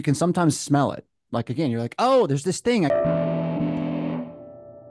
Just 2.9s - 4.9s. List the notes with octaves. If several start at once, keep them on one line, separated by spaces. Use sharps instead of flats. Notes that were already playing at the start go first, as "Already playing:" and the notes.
Already playing: D5 E5
E3 B3 D4
E3 B3 D4